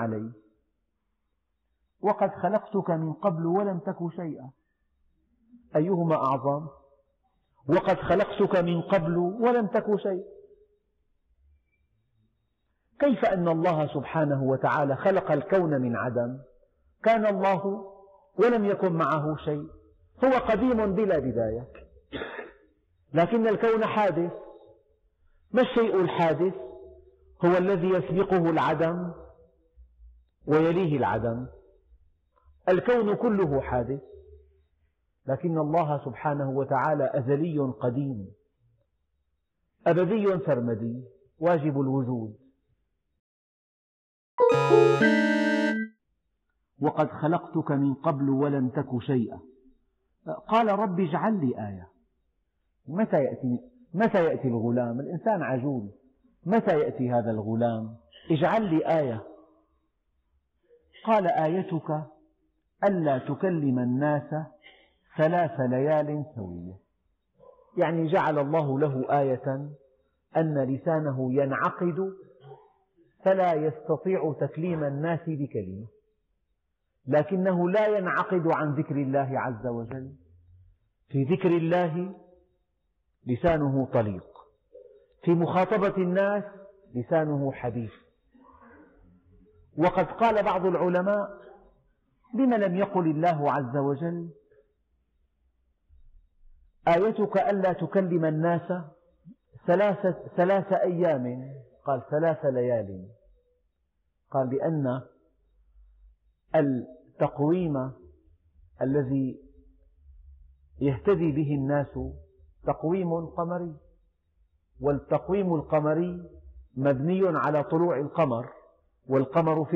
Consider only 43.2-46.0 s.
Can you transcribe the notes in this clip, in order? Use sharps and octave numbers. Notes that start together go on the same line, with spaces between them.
A#4 B4 B5
C#3 C#4 D#6
F4 G#4 A4
A3 D4 D#4 G6 B6